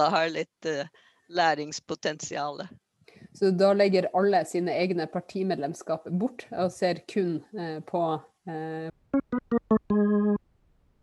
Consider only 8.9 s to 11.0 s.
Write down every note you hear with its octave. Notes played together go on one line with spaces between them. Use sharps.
C#4
B3
A#3
A3
G#3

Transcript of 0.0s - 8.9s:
har litt uh, læringspotensial. Så da legger alle sine egne partimedlemskap bort og ser kun uh, på, uh,